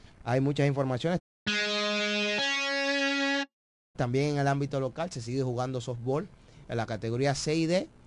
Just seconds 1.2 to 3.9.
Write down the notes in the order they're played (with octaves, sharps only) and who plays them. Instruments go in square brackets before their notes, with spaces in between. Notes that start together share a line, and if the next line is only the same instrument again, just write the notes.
[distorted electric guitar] G#3
C#4